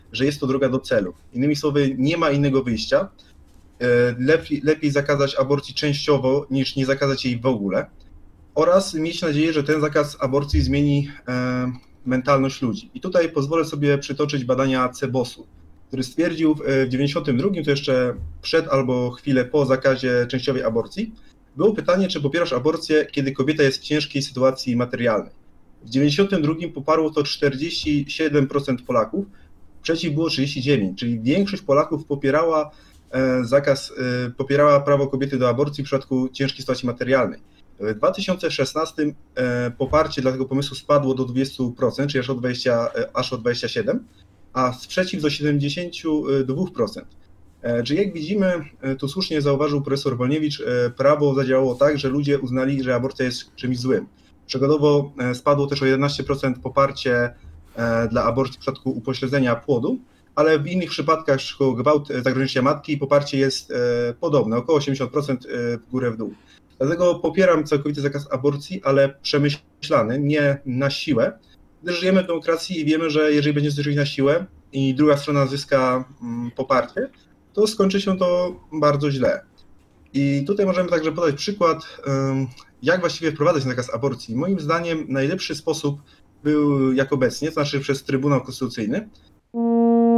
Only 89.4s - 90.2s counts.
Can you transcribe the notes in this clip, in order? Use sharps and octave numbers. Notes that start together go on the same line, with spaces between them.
A#3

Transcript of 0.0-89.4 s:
że jest to droga do celu. Innymi słowy, nie ma innego wyjścia. E, lepiej, lepiej zakazać aborcji częściowo, niż nie zakazać jej w ogóle. Oraz mieć nadzieję, że ten zakaz aborcji zmieni mentalność ludzi. I tutaj pozwolę sobie przytoczyć badania Cebosu, który stwierdził w 1992, to jeszcze przed albo chwilę po zakazie częściowej aborcji, było pytanie, czy popierasz aborcję, kiedy kobieta jest w ciężkiej sytuacji materialnej. W 1992 poparło to 47% Polaków, przeciw było 39%, czyli większość Polaków popierała e, zakaz, e, popierała prawo kobiety do aborcji w przypadku ciężkiej sytuacji materialnej. W 2016 e, poparcie dla tego pomysłu spadło do 20%, czyli aż o, 20, e, aż o 27%, a sprzeciw do 72%. E, czyli jak widzimy, tu słusznie zauważył profesor Wolniewicz, prawo zadziałało tak, że ludzie uznali, że aborcja jest czymś złym. Przykładowo spadło też o 11% poparcie dla aborcji w przypadku upośledzenia płodu, ale w innych przypadkach, gwałt, zagrożenia matki, poparcie jest podobne, około 80% w górę w dół. Dlatego popieram całkowity zakaz aborcji, ale przemyślany, nie na siłę, gdyż żyjemy w demokracji i wiemy, że jeżeli będzie zrobić na siłę i druga strona zyska mm, poparcie, to skończy się to bardzo źle. I tutaj możemy także podać przykład, jak właściwie wprowadzać zakaz aborcji. Moim zdaniem najlepszy sposób był jak obecnie, to znaczy przez Trybunał Konstytucyjny, e,